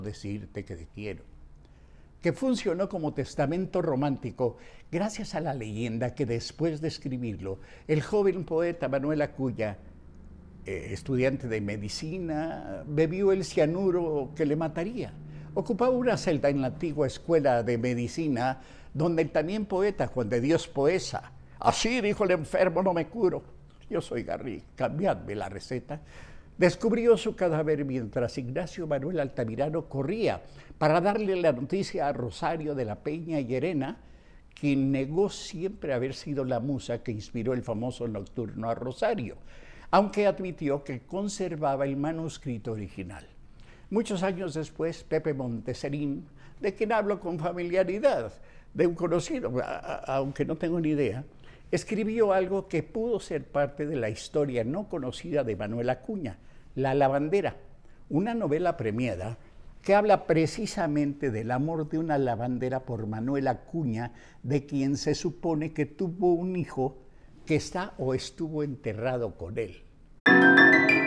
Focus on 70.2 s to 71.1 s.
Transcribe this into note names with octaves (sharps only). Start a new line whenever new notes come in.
C#3 F#3 B3 A6
G6
A6
B6
D7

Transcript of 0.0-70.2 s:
decirte que te quiero. Que funcionó como testamento romántico gracias a la leyenda que después de escribirlo, el joven poeta Manuel Acuña, eh, estudiante de medicina, bebió el cianuro que le mataría. Ocupaba una celda en la antigua escuela de medicina donde también poeta Juan de Dios Poesa, así dijo el enfermo, no me curo yo soy Garri, cambiadme la receta. descubrió su cadáver mientras Ignacio Manuel Altamirano corría para darle la noticia a Rosario de la Peña y Llerena, quien negó siempre haber sido la musa que inspiró el famoso nocturno a Rosario, aunque admitió que conservaba el manuscrito original. Muchos años después, Pepe Monteserín, de quien hablo con familiaridad, de un conocido, aunque no tengo ni idea, escribió algo que pudo ser parte de la historia no conocida de Manuel Acuña, La lavandera, una novela premiada que habla precisamente del amor de una lavandera por Manuel Acuña, de quien se supone que tuvo un hijo que está o estuvo enterrado con él